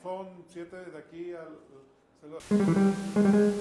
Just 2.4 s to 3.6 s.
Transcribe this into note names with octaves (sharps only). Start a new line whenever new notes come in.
G#3
G3
E3
G3
G#3
G3
G#3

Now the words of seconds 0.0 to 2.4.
Son siete de aquí al. Se lo